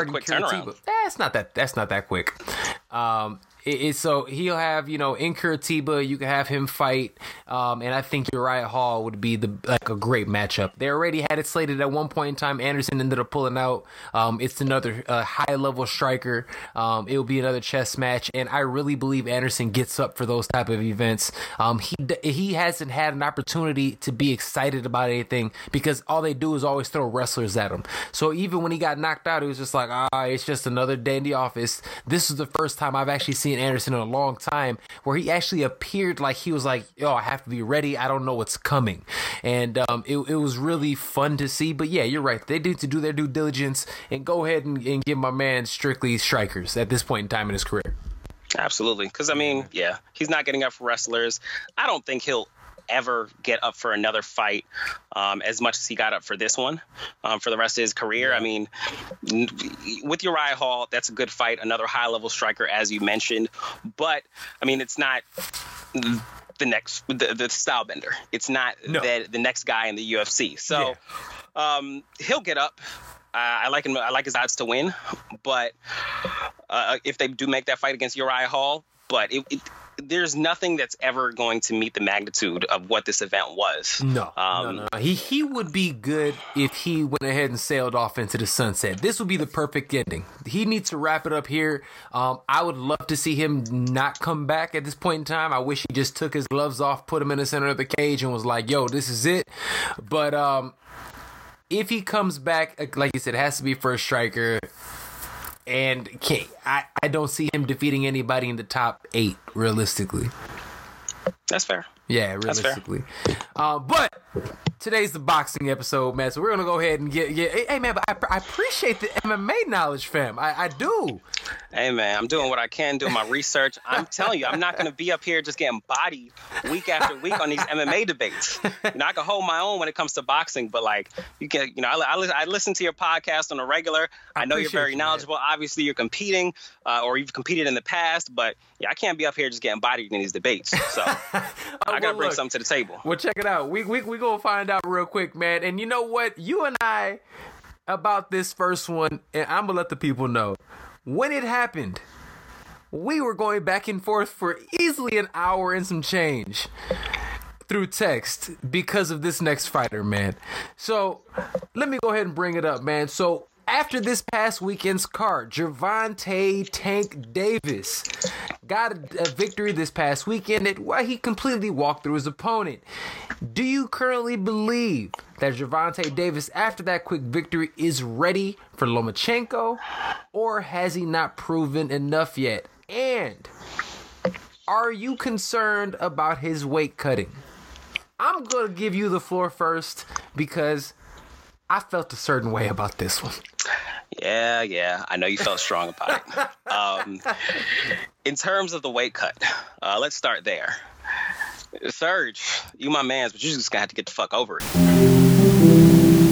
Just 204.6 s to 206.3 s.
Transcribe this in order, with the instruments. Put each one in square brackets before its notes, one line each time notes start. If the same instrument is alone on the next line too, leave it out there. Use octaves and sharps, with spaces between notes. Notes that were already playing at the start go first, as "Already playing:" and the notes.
[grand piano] F2
C3
F2
G3
E3
F2
E3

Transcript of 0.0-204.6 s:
card in Curitiba. That's not that. That's not that quick. Um, it, so he'll have you know in Curitiba you can have him fight, um, and I think Uriah Hall would be the like a great matchup. They already had it slated at one point in time. Anderson ended up pulling out. Um, it's another uh, high level striker. Um, it will be another chess match, and I really believe Anderson gets up for those type of events. Um, he he hasn't had an opportunity to be excited about anything because all they do is always throw wrestlers at him. So even when he got knocked out, it was just like ah, it's just another day in the office. This is the first time I've actually seen Anderson in a long time where he actually appeared like he was like, yo, I have to be ready. I don't know what's coming. And um, it, it was really fun to see. But yeah, you're right. They need to do their due diligence and go ahead and, and give my man strictly strikers at this point in time in his career. Absolutely. Because, I mean, yeah, he's not getting up for wrestlers. I don't think he'll ever get up for another fight um, as much as he got up for this one um, for the rest of his career. I mean, with Uriah Hall, that's a good fight, another high level striker, as you mentioned. But, I mean, it's not the next the, the style bender. It's not no. the, the next guy in the UFC. So yeah. um, he'll get up. Uh, I like him. I like his odds to win, but uh, if they do make that fight against Uriah Hall, but it, it, there's nothing that's ever going to meet the magnitude of what this event was. No, um, no, no, He he would be good if he went ahead and sailed off into the sunset. This would be the perfect ending. He needs to wrap it up here. Um, I would love to see him not come back at this point in time. I wish he just took his gloves off, put him in the center of the cage, and was like, "Yo, this is it." But um, if he comes back, like you said, it has to be for a striker and I, I don't see him defeating anybody in the top eight realistically. That's fair. Yeah, realistically. Uh, but today's the boxing episode, man. So we're gonna go ahead and get get. Hey, man, but I, I appreciate the MMA knowledge, fam. I, I do. Hey, man, I'm doing what I can, doing my research. I'm telling you, I'm not gonna be up here just getting bodied week after week on these MMA debates. You know, I can hold my own when it comes to boxing, but like you can, you know, I, I, I listen to your podcast on a regular. I, I know you're very knowledgeable. Man. Obviously, you're competing, uh, or you've competed in the past, but yeah, I can't be up here just getting bodied in these debates. So I gotta bring look, something to the table. Well, check it out. We we we gonna find out real quick, man. And you know what? You and I about this first one, and I'm gonna let the people know when it happened. We were going back and forth for easily an hour and some change through text because of this next fighter, man. So let me go ahead and bring it up, man. So after this past weekend's card, Gervonta Tank Davis got a, victory this past weekend at where he completely walked through his opponent. Do you currently believe that Gervonta Davis, after that quick victory, is ready for Lomachenko, or has he not proven enough yet? And are you concerned about his weight cutting? I'm gonna give you the floor first because I felt a certain way about this one. Yeah, yeah. I know you felt strong about it. Um, in terms of the weight cut, uh, let's start there. Serge, you my man's, but you're just gonna have to get the fuck over